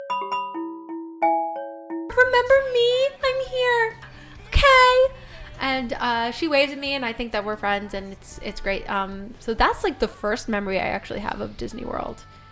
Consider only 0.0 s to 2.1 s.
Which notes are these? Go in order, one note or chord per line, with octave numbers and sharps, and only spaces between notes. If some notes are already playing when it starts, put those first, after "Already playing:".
Already playing: C#5
B5 D#6
G4
B5 D#6
E4
E4
E4 E5 G#5
C#5
E4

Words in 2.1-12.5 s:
Remember me? I'm here. Okay." And uh, she waves at me, and I think that we're friends, and it's it's great. Um, so that's like the first memory I actually have of Disney World,